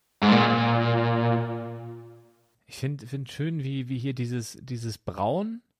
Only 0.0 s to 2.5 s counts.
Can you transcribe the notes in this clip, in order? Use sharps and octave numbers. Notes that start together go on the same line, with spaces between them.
G#2
A#2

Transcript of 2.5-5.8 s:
Ich finde find schön, wie, wie hier dieses, dieses Braun